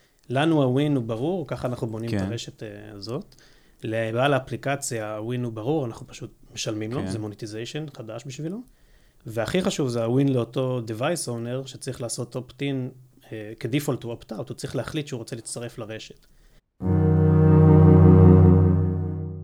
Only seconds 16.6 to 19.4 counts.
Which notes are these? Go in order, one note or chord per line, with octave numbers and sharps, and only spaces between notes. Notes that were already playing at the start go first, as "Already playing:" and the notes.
F#2 D#3